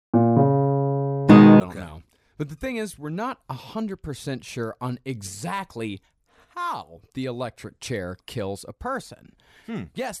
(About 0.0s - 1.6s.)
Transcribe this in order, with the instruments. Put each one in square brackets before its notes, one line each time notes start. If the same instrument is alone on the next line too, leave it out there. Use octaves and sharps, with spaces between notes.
[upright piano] A#2
C#3
[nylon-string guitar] B2 G#3 B3 D#4 [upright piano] D#3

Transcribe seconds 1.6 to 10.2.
Okay. don't know. But the thing is, we're not 100% sure on exactly how the electric chair kills a person. Hmm. Yes,